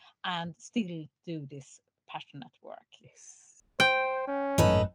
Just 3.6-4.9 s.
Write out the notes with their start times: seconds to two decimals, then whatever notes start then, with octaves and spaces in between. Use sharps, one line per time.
3.80 C5 G5
4.28 C#4
4.58 G#1 F#2 A2 D#4 A4 B4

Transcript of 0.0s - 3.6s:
and still do this passionate work yes.